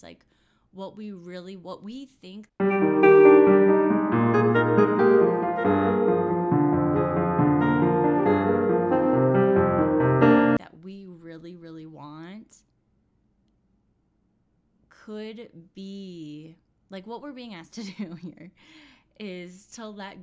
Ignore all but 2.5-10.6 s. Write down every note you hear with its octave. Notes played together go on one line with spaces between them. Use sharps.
G3
G4
D#3
D#3 G4
D4
G3
D#4
G#3
A#2
A#2 G#4
D#4 A#4
G#3 G#4
A#3 G4
F3
F4
A#4
G2 G#4
A#3
F3
F3
D3
F2
F2 G#4
F3
D3
A#3 A#4
F3
D4
G4
G2 G#4
A#3
F3
D#3 C4
C3
G3
F2
D#3
C3
A#3 D4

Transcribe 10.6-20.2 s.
that we really really want could be like what we're being asked to do here is to let